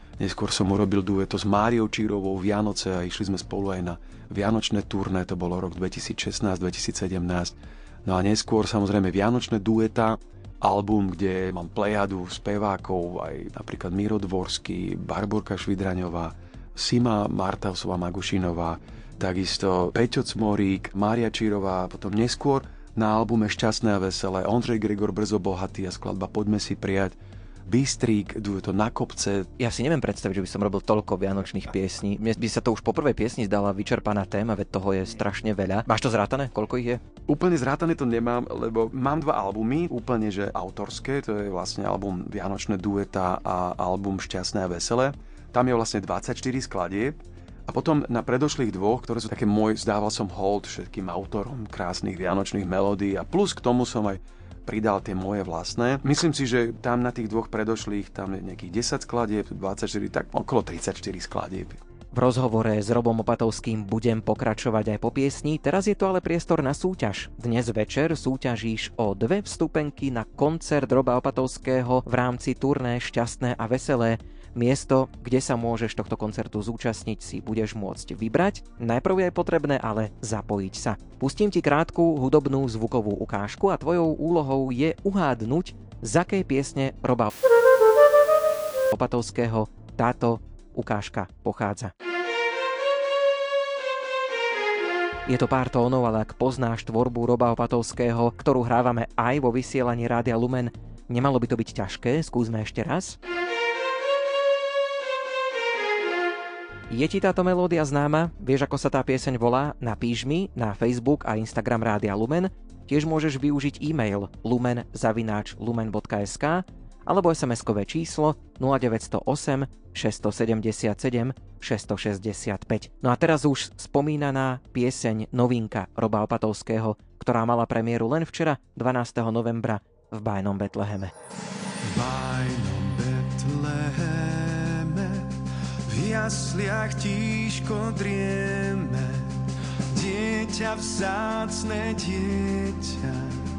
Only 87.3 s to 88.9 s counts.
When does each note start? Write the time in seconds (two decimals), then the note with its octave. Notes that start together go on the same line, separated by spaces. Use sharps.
87.43 C5
87.49 A#4
87.64 C5
87.80 A4
87.96 D5
88.12 D5
88.27 D#5
88.42 D#5
88.74 C5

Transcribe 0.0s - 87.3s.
Neskôr som urobil dueto s Máriou Čírovou Vianoce a išli sme spolu aj na Vianočné turné, to bolo rok 2016-2017. No a neskôr samozrejme Vianočné dueta, album, kde mám plejadu spevákov, aj napríklad Miro Dvorský, Barborka Švidraňová, Sima Martausová Magušinová, takisto Peťo Cmorík, Mária Čírová, potom neskôr na albume Šťastné a veselé Ondřej Gregor Brzo bohatý a skladba Poďme si prijať Bystrík, to na kopce. Ja si neviem predstaviť, že by som robil toľko vianočných piesní. Mne by sa to už po prvej piesni zdala vyčerpaná téma, veď toho je strašne veľa. Máš to zrátané? Koľko ich je? Úplne zrátané to nemám, lebo mám dva albumy, úplne že autorské, to je vlastne album Vianočné dueta a album Šťastné a veselé. Tam je vlastne 24 skladieb a potom na predošlých dvoch, ktoré sú také môj, zdával som hold všetkým autorom krásnych vianočných melódií a plus k tomu som aj pridal tie moje vlastné. Myslím si, že tam na tých dvoch predošlých, tam je nejakých 10 skladieb, 24, tak okolo 34 skladieb. V rozhovore s Robom Opatovským budem pokračovať aj po piesni, teraz je to ale priestor na súťaž. Dnes večer súťažíš o dve vstupenky na koncert Roba Opatovského v rámci turné Šťastné a veselé. Miesto, kde sa môžeš tohto koncertu zúčastniť, si budeš môcť vybrať. Najprv je potrebné ale zapojiť sa. Pustím ti krátku hudobnú zvukovú ukážku a tvojou úlohou je uhádnuť, z akej piesne Roba